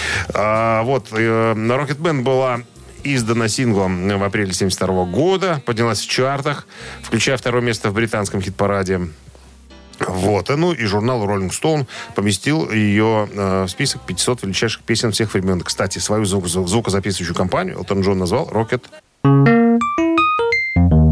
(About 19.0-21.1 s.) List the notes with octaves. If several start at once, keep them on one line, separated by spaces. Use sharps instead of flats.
C#3
A#3
D6
E4
D#6
A#4
C7
F2
D#2